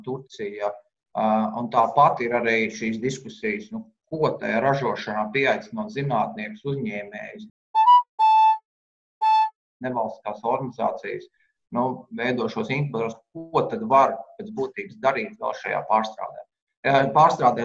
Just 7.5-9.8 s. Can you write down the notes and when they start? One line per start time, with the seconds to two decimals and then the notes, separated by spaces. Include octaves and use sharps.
7.75 A5
7.85 B5
8.19 A5
9.22 A5